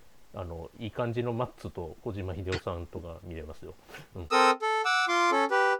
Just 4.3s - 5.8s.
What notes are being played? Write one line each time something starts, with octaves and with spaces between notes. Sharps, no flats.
C4 A4 A#4 D#6 E6
A4
F#5 D6 E6
F4 C6 D6
C#4 A4
G4 B4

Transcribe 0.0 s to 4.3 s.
あのいい感じのマッツと小島秀夫さんとか見れますよ。